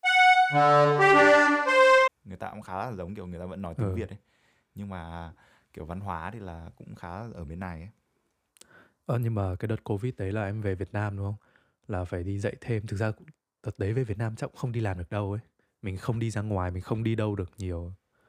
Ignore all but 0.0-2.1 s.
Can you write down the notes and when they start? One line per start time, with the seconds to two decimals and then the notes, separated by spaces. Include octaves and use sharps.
0.05 F#5
0.52 D3
0.99 G4
1.15 D4
1.67 C5